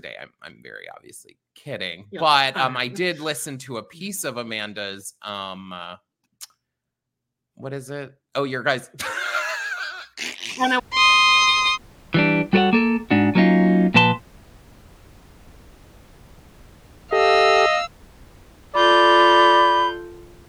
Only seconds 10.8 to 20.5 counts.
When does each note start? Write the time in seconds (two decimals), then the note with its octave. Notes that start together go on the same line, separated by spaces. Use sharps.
10.94 C6 D#6
12.14 E3 G3 D4
12.53 G3 F#4 A4 A#4 C#5 F#5
12.73 A#3 A4
13.10 G#2 D4 F#4
13.35 F#3 A#3 C#4 D#4 F4
13.94 A#2 F3 B4 A5 C6
17.12 G4 A4 D#5 F5 E6
18.74 F4 A4 D5 B5 G6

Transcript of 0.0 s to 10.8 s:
a day, I'm I'm very obviously kidding. But um. I did listen to a piece of Amanda's um uh, what is it? Oh, your guys I know